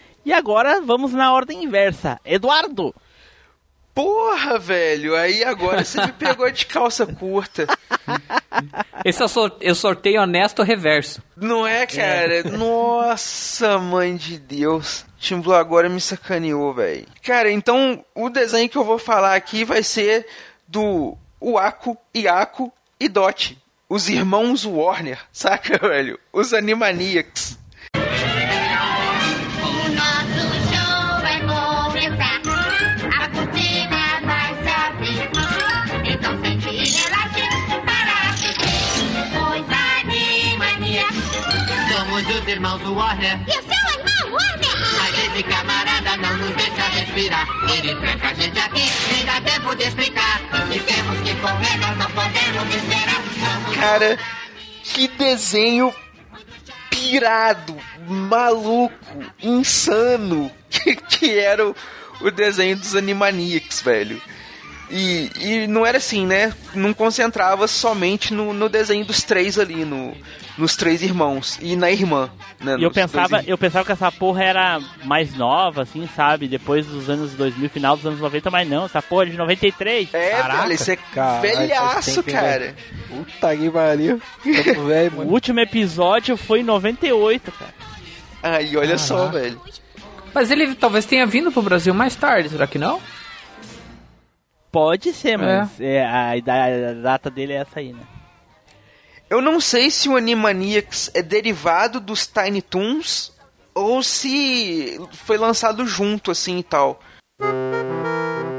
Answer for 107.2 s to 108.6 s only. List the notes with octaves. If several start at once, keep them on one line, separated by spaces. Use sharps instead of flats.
C3 G#4
A#4
E3
A#4
C3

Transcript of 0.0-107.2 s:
E agora vamos na ordem inversa. Eduardo! Porra, velho, aí agora você me pegou de calça curta. Esse é o, sor- é o sorteio honesto reverso. Não é, cara? Nossa, mãe de Deus. Tim Blue agora me sacaneou, velho. Cara, então o desenho que eu vou falar aqui vai ser do Uako, Iako e Dot. Os irmãos Warner, saca, velho? Os Animaniacs. Irmãos do Warner. E o seu irmão, Warner? Mas esse camarada não nos deixa respirar. Ele tranca a gente aqui, nem dá tempo de explicar. E temos que correr, nós não podemos esperar. Somos Cara, que desenho pirado, maluco, insano que, que era o, o desenho dos Animaniacs, velho. E, e não era assim, né? Não concentrava somente no, no desenho dos três ali, no, nos três irmãos e na irmã. Né? E eu dois pensava, eu pensava que essa porra era mais nova, assim, sabe? Depois dos anos 2000, final dos anos 90, mas não, essa porra é de 93. É, Caraca, velho, esse é caralho, velhaço, cara. velho? Puta que pariu. Velho, O último episódio foi em 98, cara. Aí, olha só, velho. Mas ele talvez tenha vindo pro Brasil mais tarde, será que não? Pode ser, mas é, a, ida- a data dele é essa aí, né? Eu não sei se o Animaniacs é derivado dos Tiny Toons ou se foi lançado junto, assim e tal.